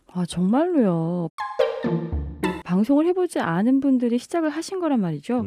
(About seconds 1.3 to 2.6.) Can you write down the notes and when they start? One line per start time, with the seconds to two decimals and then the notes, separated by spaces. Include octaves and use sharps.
1.38 G#5 C6
1.59 A#4 C5 D5 G5 A#5
1.83 E3 F3 A#3 A5
2.12 D2
2.43 F3 F#3 D#4 A5 B5 E6